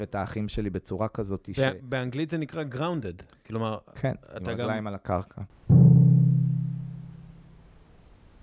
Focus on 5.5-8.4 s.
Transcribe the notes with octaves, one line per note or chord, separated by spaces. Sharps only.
C3 E3 F#3 C#4